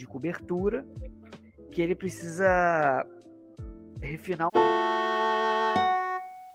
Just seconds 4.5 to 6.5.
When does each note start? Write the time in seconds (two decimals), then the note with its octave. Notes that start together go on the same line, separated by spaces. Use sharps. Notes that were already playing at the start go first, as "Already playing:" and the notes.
4.55 A3 F4 F#4 A4 A5
5.76 F#5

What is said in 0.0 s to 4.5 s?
de cobertura, que ele precisa refinar